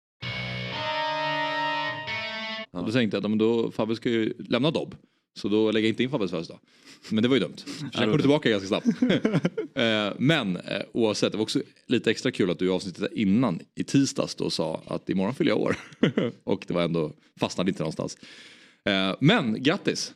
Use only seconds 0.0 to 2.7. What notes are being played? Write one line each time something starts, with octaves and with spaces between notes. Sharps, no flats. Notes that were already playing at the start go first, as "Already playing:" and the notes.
B1 C#7
D3 D4 D#5 A#5
A3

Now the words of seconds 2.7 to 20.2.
Och då tänkte jag att ja, men då, Fabbe ska ju lämna Dobb. Så då lägger jag inte in Fabbes födelsedag. Men det var ju dumt. Sen kom tillbaka ganska snabbt. Eh, Men eh, oavsett, det var också lite extra kul att du i avsnittet innan i tisdags då sa att imorgon fyller jag år. Och det var ändå, fastnade inte någonstans. Eh, Men grattis!